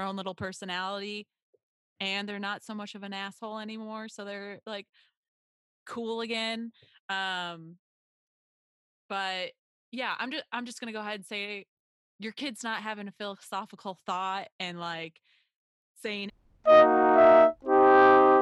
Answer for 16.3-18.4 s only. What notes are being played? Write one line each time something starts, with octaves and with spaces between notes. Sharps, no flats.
A#3 D#4 F#4 D#5
E5
C4 D#4 G4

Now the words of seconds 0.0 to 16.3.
own little personality and they're not so much of an asshole anymore. So they're like cool again. Um, but yeah, I'm just I'm just gonna go ahead and say your kid's not having a philosophical thought and like saying